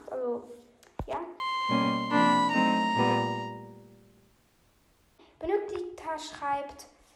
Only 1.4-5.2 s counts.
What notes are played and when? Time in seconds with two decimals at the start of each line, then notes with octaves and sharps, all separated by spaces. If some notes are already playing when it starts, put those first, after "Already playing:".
Already playing: C6
1.69 B2 G3 A#3 C#4
2.11 C3 F3 A#3 D4 B5
2.53 F#3 A3 C4 D#4 A#5
2.95 A#2 G3 B3